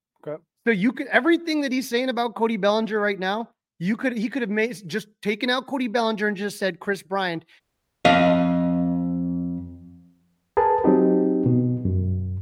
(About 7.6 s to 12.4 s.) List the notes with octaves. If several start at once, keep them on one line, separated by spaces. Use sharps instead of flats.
F2 D#5 F5
G#4 A#4 B4 A5
F#3 C4 D#4 G4
B2
F#2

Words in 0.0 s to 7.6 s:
Okay. So you could everything that he's saying about Cody Bellinger right now, you could he could have made just taken out Cody Bellinger and just said Kris Bryant,